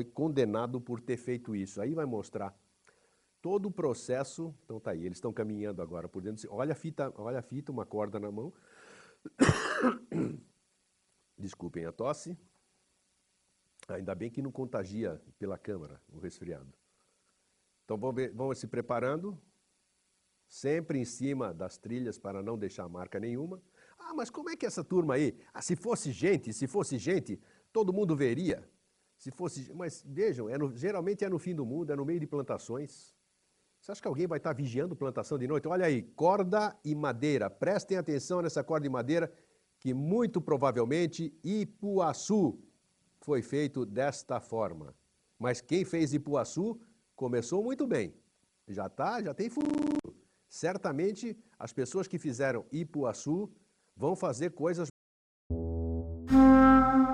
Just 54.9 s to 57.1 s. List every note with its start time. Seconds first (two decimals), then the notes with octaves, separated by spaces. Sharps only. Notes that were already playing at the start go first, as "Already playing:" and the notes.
55.50 E2
56.29 F1 C4